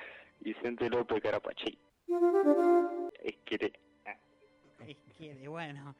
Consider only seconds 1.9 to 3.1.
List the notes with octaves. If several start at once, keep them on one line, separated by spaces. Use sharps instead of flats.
F4
F4
G4
D4
F4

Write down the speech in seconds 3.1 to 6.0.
Es que te... Es que, bueno.